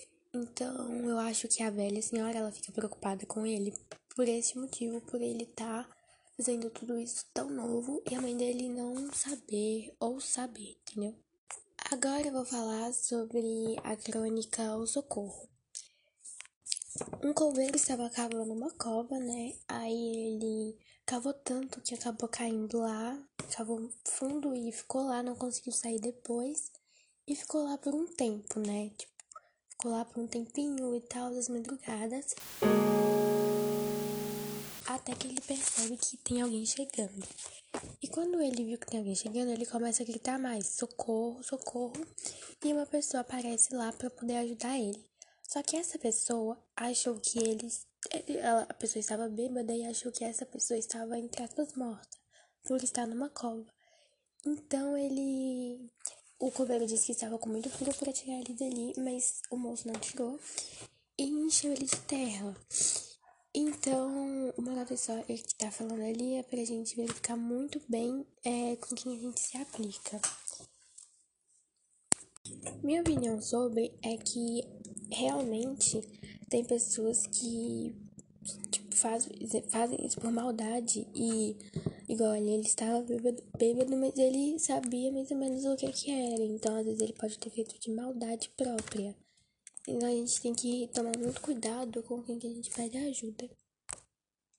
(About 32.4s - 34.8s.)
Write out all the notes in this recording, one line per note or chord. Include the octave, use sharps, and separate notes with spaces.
D3 G#3 A#3 F#4 G#4 C#5